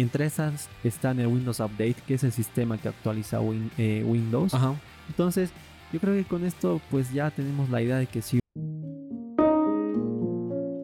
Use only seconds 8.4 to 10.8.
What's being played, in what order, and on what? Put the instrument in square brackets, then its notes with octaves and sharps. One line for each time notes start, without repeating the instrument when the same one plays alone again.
[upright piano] D#3
C#4
A#3
[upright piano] C#4 [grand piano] D#4
[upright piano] G#3
A#2
F3
C#4